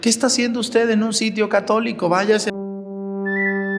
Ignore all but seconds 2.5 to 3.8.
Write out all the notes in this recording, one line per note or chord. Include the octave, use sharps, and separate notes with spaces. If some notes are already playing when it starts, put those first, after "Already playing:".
Already playing: G3
G3
A6
B6
A6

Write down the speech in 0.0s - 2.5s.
¿qué está haciendo usted en un sitio católico? Váyase